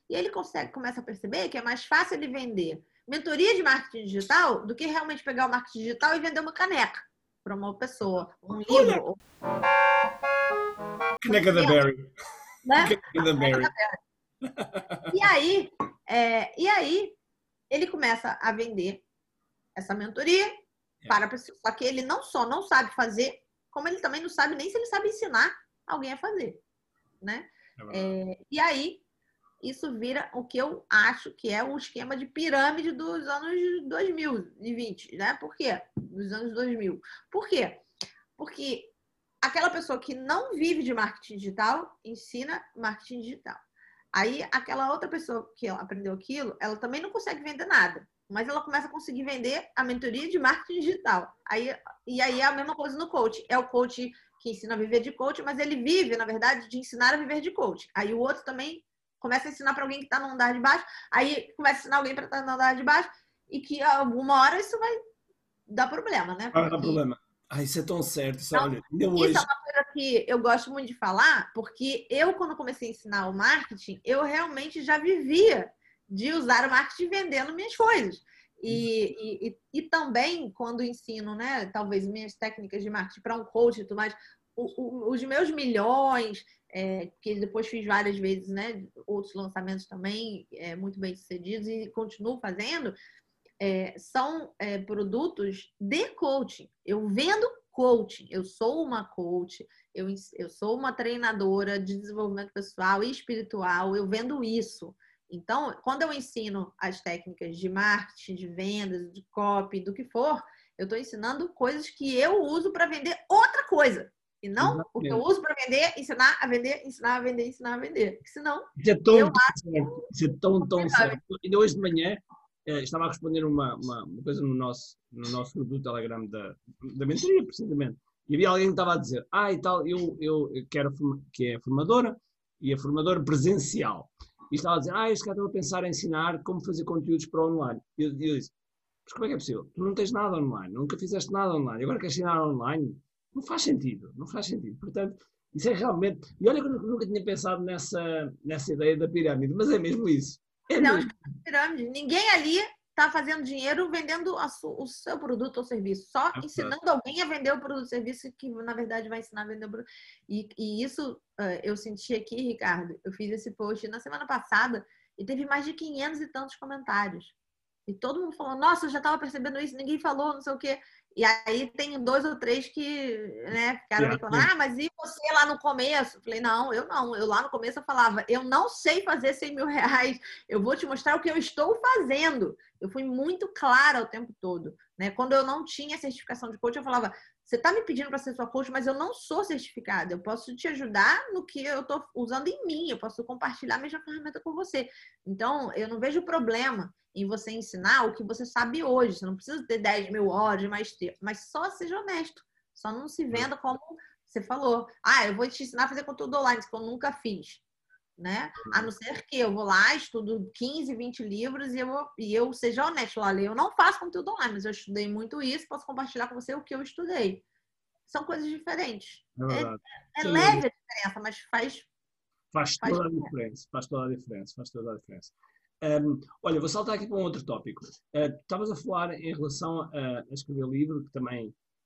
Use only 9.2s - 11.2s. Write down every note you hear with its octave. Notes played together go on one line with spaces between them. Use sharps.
A2 C3 F3 G3
C5 C#5 F5 G5 A5 A#5
C#5 F5 G#5
G#4
E3 G#3
A#4 E5 G5 C#6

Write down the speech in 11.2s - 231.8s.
Caneca da Barry. Né? Caneca da Barry. E aí, é, e aí, ele começa a vender essa mentoria é. para pessoas. Só que ele não só não sabe fazer, como ele também não sabe nem se ele sabe ensinar alguém a fazer, né? É, é e aí isso vira o que eu acho que é um esquema de pirâmide dos anos 2020, né? Por quê? Dos anos 2000. Por quê? Porque aquela pessoa que não vive de marketing digital ensina marketing digital. Aí aquela outra pessoa que aprendeu aquilo, ela também não consegue vender nada, mas ela começa a conseguir vender a mentoria de marketing digital. Aí, e aí é a mesma coisa no coach. É o coach que ensina a viver de coach, mas ele vive, na verdade, de ensinar a viver de coach. Aí o outro também começa a ensinar para alguém que está no andar de baixo, aí começa a ensinar alguém para estar tá no andar de baixo, e que alguma hora isso vai dar problema, né? Vai dar problema. Ah, isso é tão certo. Isso, então, olha, isso hoje... é uma coisa que eu gosto muito de falar, porque eu, quando comecei a ensinar o marketing, eu realmente já vivia de usar o marketing vendendo minhas coisas. E, e, e, também, quando ensino, né, talvez minhas técnicas de marketing para um coach e tudo mais, os meus milhões, é, que depois fiz várias vezes, né? Outros lançamentos também é, muito bem sucedidos e continuo fazendo. É, são é, produtos de coaching. Eu vendo coaching, eu sou uma coach, eu, eu sou uma treinadora de desenvolvimento pessoal e espiritual, eu vendo isso. Então, quando eu ensino as técnicas de marketing, de vendas, de copy, do que for, eu estou ensinando coisas que eu uso para vender outra coisa. E não Exatamente. o que eu uso para vender, ensinar a vender, ensinar a vender, ensinar a vender. Porque senão. Isso é tão, eu acho... certo. Isso é tão, tão certo. Ainda hoje de manhã eh, estava a responder uma, uma, uma, coisa no nosso, no nosso grupo do Telegram da, da mentoria, precisamente. E havia alguém que estava a dizer: Ah, e tal, eu, eu quero que é formadora e é formadora presencial. E estava a dizer: Ah, este cara estou a pensar em ensinar como fazer conteúdos para online. E eu, eu disse: Mas como é que é possível? Tu não tens nada online, nunca fizeste nada online, agora queres ensinar online? Não faz sentido, não faz sentido. Portanto, isso é realmente. E olha que eu nunca tinha pensado nessa, nessa ideia da pirâmide, mas é mesmo isso. É não, mesmo. pirâmide. Ninguém ali está fazendo dinheiro vendendo o seu produto ou serviço, só é ensinando claro. alguém a vender o produto ou serviço que, na verdade, vai ensinar a vender o produto. E, e isso uh, eu senti aqui, Ricardo. Eu fiz esse post na semana passada e teve mais de 500 e tantos comentários. E todo mundo falou: Nossa, eu já estava percebendo isso, ninguém falou, não sei o quê. E aí tem dois ou três que né, ficaram me falando, ah, mas e você lá no começo? Eu falei, não, eu não. Eu lá no começo eu falava, eu não sei fazer 100 mil reais, eu vou te mostrar o que eu estou fazendo. Eu fui muito clara o tempo todo. Né? Quando eu não tinha certificação de coach, eu falava, você está me pedindo para ser sua coach, mas eu não sou certificada. Eu posso te ajudar no que eu estou usando em mim. Eu posso compartilhar a mesma ferramenta com você. Então, eu não vejo problema em você ensinar o que você sabe hoje. Você não precisa ter 10 mil horas de maestria, mas só seja honesto. Só não se venda como você falou. Ah, eu vou te ensinar a fazer conteúdo online, que eu nunca fiz né? A não ser que eu vou lá, estudo 15, 20 livros e eu, e eu seja honesto, olha, eu não faço conteúdo online, mas eu estudei muito isso, posso compartilhar com você o que eu estudei. São coisas diferentes. É, é, é leve a diferença, mas faz. Faz toda a diferença, faz toda a diferença, faz toda a diferença. Um, olha, vou saltar aqui para um outro tópico. Uh, estavas a falar em relação a, a escrever livro, que também